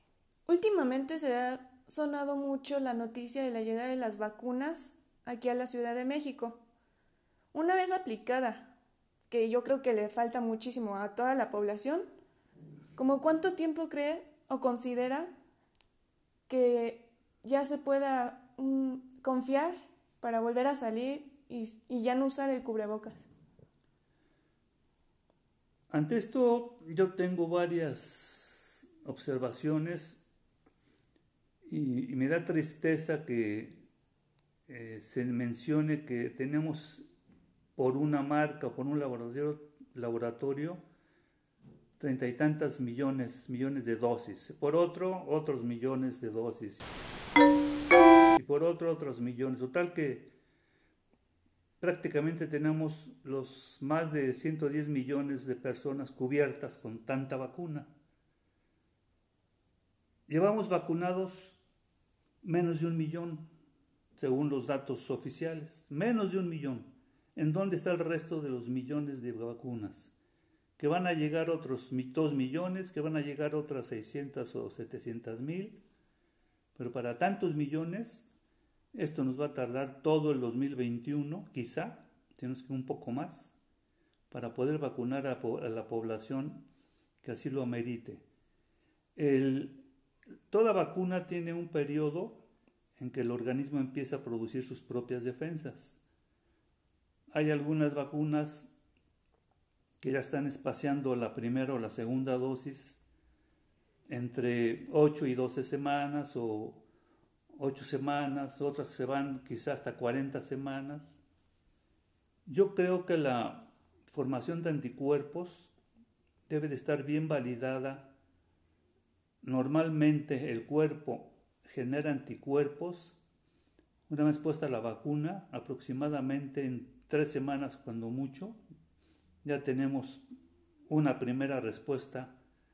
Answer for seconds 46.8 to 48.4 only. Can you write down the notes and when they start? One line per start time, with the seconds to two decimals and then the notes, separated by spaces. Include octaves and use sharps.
47.36 D4 B4 C#5
47.91 E4 F4 C5 F#5 G5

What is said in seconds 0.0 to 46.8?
Últimamente se ha sonado mucho la noticia de la llegada de las vacunas aquí a la Ciudad de México. Una vez aplicada, que yo creo que le falta muchísimo a toda la población, ¿como cuánto tiempo cree o considera que ya se pueda mm, confiar para volver a salir y, ya no usar el cubrebocas. Ante esto yo tengo varias observaciones y, me da tristeza que eh, se mencione que tenemos por una marca o por un laboratorio, laboratorio treinta y tantas millones, millones de dosis, por otro otros millones de dosis.